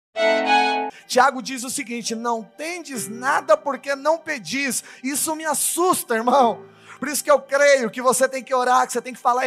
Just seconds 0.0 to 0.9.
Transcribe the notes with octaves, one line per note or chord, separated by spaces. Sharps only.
A3 C4 D#4 E5 F#5
F#5 G#5